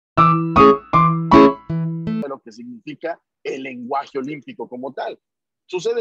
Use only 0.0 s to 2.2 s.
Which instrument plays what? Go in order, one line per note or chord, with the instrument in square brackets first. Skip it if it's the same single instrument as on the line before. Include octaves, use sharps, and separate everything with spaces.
[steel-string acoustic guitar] E3 [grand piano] D6 E6
[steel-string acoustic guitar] A3 C#4 E4 G#4 [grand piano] C#6 D#6
[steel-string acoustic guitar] E3 [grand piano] C6 D6
[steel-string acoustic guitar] A3 C#4 E4 G#4 [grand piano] B5 C#6
[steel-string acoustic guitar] E3
A3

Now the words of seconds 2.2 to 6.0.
de lo que significa el lenguaje olímpico como tal. Sucede